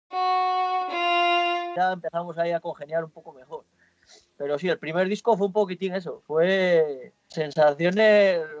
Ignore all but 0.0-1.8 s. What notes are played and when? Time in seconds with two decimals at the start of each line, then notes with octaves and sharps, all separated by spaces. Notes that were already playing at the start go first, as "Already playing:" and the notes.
0.12 F#4
0.89 F4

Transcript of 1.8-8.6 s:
ya empezamos ahí a congeniar un poco mejor. Pero sí, el primer disco fue un poquitín eso. Fue sensaciones